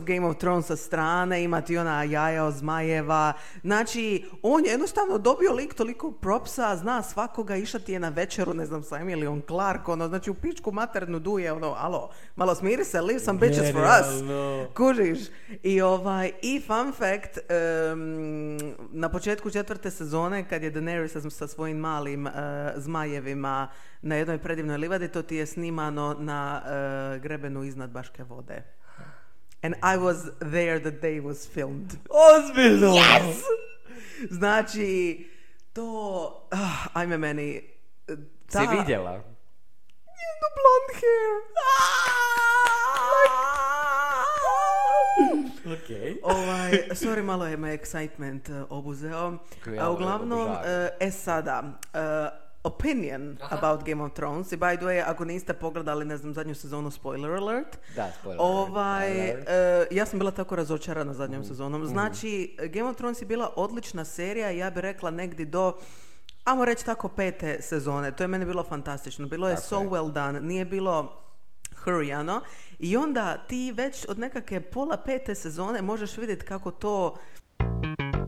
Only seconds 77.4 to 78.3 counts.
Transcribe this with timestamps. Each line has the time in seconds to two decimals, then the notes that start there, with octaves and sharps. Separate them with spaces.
77.60 A#1
77.83 D#3
77.99 C#3
78.13 F#1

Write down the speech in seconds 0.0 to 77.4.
of Game of Thrones sa strane ima ti ona jaja od zmajeva znači on je jednostavno dobio lik toliko propsa zna svakoga išao ti je na večeru ne znam sa Emilion Clark ono znači u pičku maternu duje ono alo malo smiri se leave some bitches for us Genijalno. Kužiš. I ovaj, i fun fact, em, na početku četvrte sezone, kad je Daenerys sa, sa svojim malim eh, zmajevima na jednoj predivnoj livadi, to ti je snimano na eh, grebenu iznad Baške vode. And I was there the day was filmed. Ozbiljno! Yes! Znači, to, ah, ajme meni, eh, ta, Si vidjela? Njeno blond hair. Ok. Ovaj, sorry, malo je me excitement uh, obuzeo. A uglavnom, uh, e sada, opinion about Game of Thrones. I by the way, ako niste pogledali, ne znam, zadnju sezonu, spoiler alert. Da, spoiler. Ovaj, Alert. uh, ja sam bila tako razočarana zadnjom sezonom. Znači, Game of Thrones je bila odlična serija, ja bih rekla negdje do Amo reći tako pete sezone, to je meni bilo fantastično. Bilo je Tako so je. well done, nije bilo hurryano i onda ti već od nekakve pola pete sezone možeš vidjeti kako to